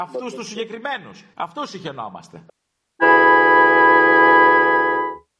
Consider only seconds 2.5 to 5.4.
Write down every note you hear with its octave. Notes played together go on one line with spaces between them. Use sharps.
D2 E3 E4 G#4 G#5 B5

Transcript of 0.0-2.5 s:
Αυτούς τους συγκεκριμένους. Αυτούς συχαινόμαστε.